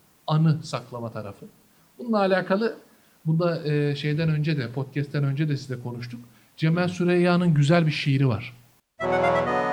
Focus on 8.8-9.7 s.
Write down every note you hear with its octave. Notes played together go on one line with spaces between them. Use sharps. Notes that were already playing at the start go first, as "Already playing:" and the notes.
E2 B2 F#3 E5
F#5
F5
E5
D3 F#3 B3 D#5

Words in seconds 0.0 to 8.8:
anı saklama tarafı. Bununla alakalı bunda e, şeyden önce de podcast'ten önce de size konuştuk. Cemal Süreyya'nın güzel bir şiiri var.